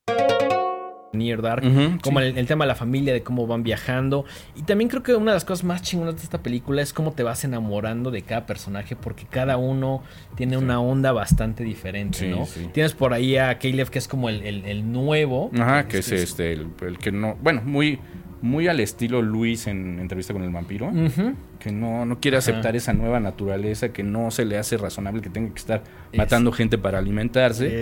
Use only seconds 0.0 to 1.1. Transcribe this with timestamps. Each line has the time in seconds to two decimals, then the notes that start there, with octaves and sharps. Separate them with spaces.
0.08 A#3
0.18 C#4
0.29 A#4
0.40 C#4
0.50 F#4